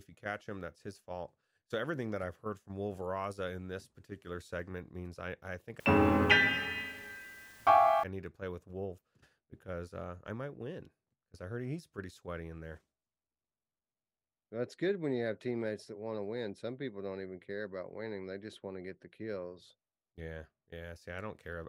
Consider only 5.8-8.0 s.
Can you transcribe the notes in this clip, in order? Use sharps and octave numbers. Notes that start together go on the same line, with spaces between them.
E1 F2 G#2 C#4 E7
G6 A6 B6 D#7 F7 G7
E5 F5 G5 G#5 C#6 D6